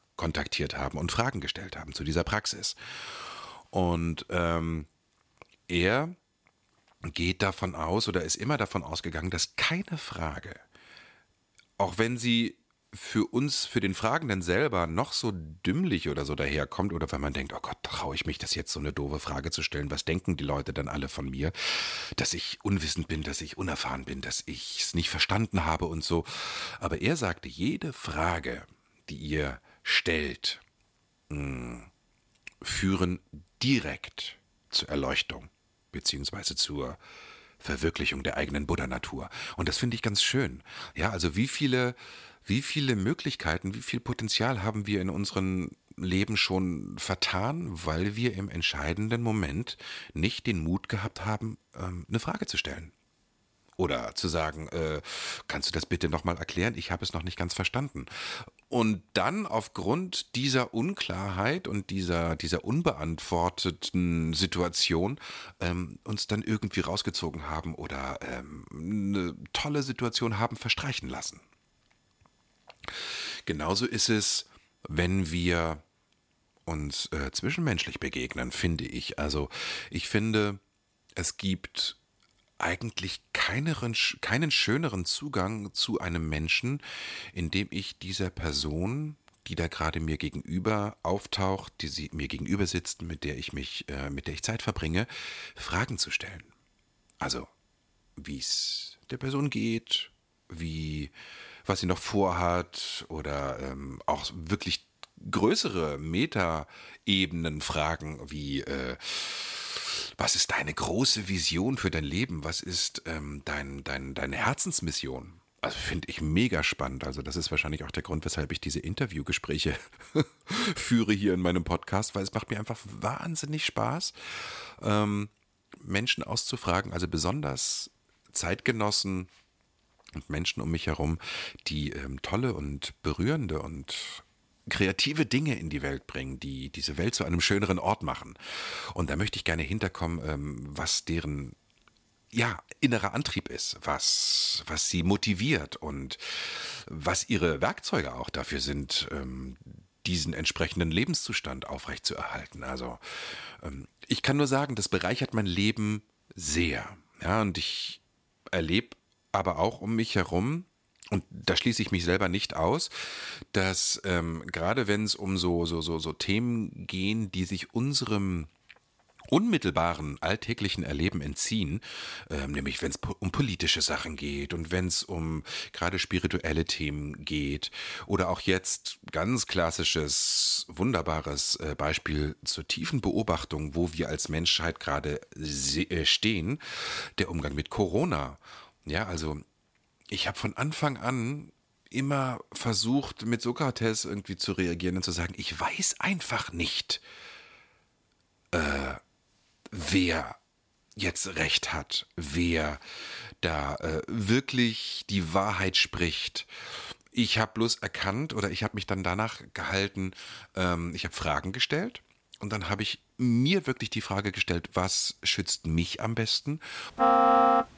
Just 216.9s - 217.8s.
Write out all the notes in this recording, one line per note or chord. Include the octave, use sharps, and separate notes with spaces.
A#3 C4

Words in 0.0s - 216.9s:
kontaktiert haben und Fragen gestellt haben zu dieser Praxis. Und ähm, er geht davon aus oder ist immer davon ausgegangen, dass keine Frage, auch wenn sie für uns, für den Fragenden selber noch so dümmlich oder so daherkommt oder wenn man denkt, oh Gott, traue ich mich das jetzt so eine doofe Frage zu stellen, was denken die Leute dann alle von mir, dass ich unwissend bin, dass ich unerfahren bin, dass ich es nicht verstanden habe und so. Aber er sagte, jede Frage, die ihr stellt, hm, führen direkt zur Erleuchtung beziehungsweise zur Verwirklichung der eigenen Buddha-Natur. Und das finde ich ganz schön. Ja, also wie viele, wie viele Möglichkeiten, wie viel Potenzial haben wir in unserem Leben schon vertan, weil wir im entscheidenden Moment nicht den Mut gehabt haben, ähm, eine Frage zu stellen. Oder zu sagen, äh, kannst du das bitte nochmal erklären? Ich habe es noch nicht ganz verstanden. Und dann aufgrund dieser Unklarheit und dieser, dieser unbeantworteten Situation ähm, uns dann irgendwie rausgezogen haben oder ähm, eine tolle Situation haben verstreichen lassen. Genauso ist es, wenn wir uns äh, zwischenmenschlich begegnen, finde ich. Also ich finde, es gibt eigentlich keinen, keinen schöneren Zugang zu einem Menschen, indem ich dieser Person die da gerade mir gegenüber auftaucht, die sie mir gegenüber sitzt, mit der ich mich, äh, mit der ich Zeit verbringe, Fragen zu stellen. Also, wie es der Person geht, wie, was sie noch vorhat oder ähm, auch wirklich größere Meta-Ebenen fragen, wie äh, was ist deine große Vision für dein Leben? Was ist ähm, dein, dein, deine Herzensmission? Also finde ich mega spannend. Also das ist wahrscheinlich auch der Grund, weshalb ich diese Interviewgespräche führe hier in meinem Podcast, weil es macht mir einfach wahnsinnig Spaß, ähm, Menschen auszufragen, also besonders Zeitgenossen und Menschen um mich herum, die ähm, tolle und berührende und kreative Dinge in die Welt bringen, die diese Welt zu einem schöneren Ort machen. Und da möchte ich gerne hinterkommen, ähm, was deren ja, innerer Antrieb ist, was, was sie motiviert und was ihre Werkzeuge auch dafür sind, ähm, diesen entsprechenden Lebenszustand aufrechtzuerhalten. Also ähm, ich kann nur sagen, das bereichert mein Leben sehr. Ja, und ich erlebe aber auch um mich herum und da schließe ich mich selber nicht aus, dass ähm, gerade wenn es um so, so, so, so Themen gehen, die sich unserem unmittelbaren alltäglichen Erleben entziehen, ähm, nämlich wenn es um politische Sachen geht und wenn es um gerade spirituelle Themen geht oder auch jetzt ganz klassisches, wunderbares äh, Beispiel zur tiefen Beobachtung, wo wir als Menschheit gerade äh, stehen, der Umgang mit Corona. Ja, also ich habe von Anfang an immer versucht, mit Sokrates irgendwie zu reagieren und zu sagen, ich weiß einfach nicht, äh, wer jetzt recht hat, wer da äh, wirklich die Wahrheit spricht. Ich habe bloß erkannt oder ich habe mich dann danach gehalten, ähm, ich habe Fragen gestellt und dann habe ich mir wirklich die Frage gestellt, was schützt mich am besten